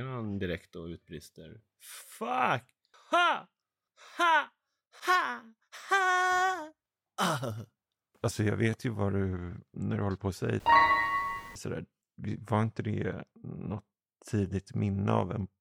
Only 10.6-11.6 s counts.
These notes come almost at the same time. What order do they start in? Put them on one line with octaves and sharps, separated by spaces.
A#5 A#6 C#6 B6